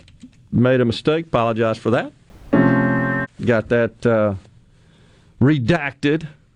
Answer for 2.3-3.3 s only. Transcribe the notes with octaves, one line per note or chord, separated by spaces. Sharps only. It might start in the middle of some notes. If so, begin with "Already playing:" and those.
C3 F3 A3 C4 C#4